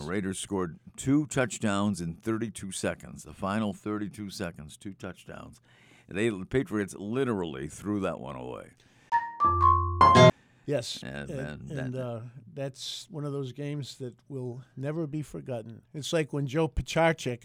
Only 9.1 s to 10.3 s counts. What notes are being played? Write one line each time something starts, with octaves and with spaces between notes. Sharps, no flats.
A#5 A6 A#6
F2 D6
C6 C#6
C6
G#2 B2 E3 D#5 F5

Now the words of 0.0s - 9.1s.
The! Raiders scored two touchdowns in 32 seconds. The final 32 seconds, two touchdowns. They the Patriots literally threw that one away.